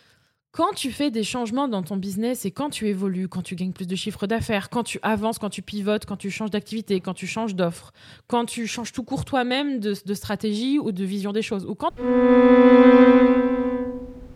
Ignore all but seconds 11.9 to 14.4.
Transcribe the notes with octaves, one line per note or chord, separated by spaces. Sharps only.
B3 C4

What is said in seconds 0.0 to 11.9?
quand tu fais des changements dans ton business et quand tu évolues, quand tu gagnes plus de chiffre d'affaires, quand tu avances, quand tu pivotes, quand tu changes d'activité, quand tu changes d'offre, quand tu changes tout court toi-même de, stratégie ou de vision des choses, ou quand